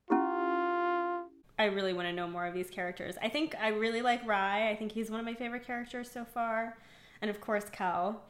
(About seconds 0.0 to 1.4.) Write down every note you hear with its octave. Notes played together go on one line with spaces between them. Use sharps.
C#4 E4 F4 G4